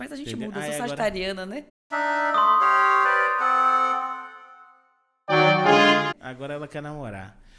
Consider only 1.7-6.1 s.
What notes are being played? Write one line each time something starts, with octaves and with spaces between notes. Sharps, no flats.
D4 D#4 E5
A3 C6 D#6
G4 C#5 F5
B4 C5 D5
C4 A4 F#5
D#3 F#3 D5 G5
D3 G#3 F4 G#4